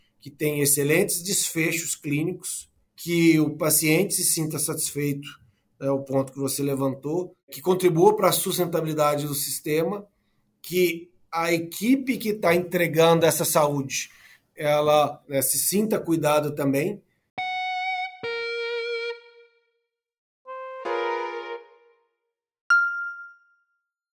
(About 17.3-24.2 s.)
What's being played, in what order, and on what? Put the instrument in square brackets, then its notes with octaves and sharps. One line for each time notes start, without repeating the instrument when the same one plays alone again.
[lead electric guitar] F#5
A#4
[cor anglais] C5
[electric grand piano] F4 G#4 C#5 [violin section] A#4 [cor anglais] B4
[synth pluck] F6